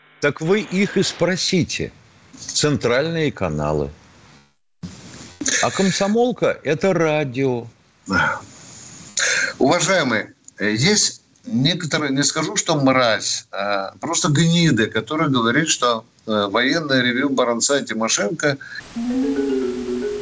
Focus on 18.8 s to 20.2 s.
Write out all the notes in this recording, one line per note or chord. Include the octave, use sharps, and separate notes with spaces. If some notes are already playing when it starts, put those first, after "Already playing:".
A#3
B3
C4 B4
C#4 A4
C#4 G#4
C4 G4
B3 F#4
B3
B3 F#4
G#4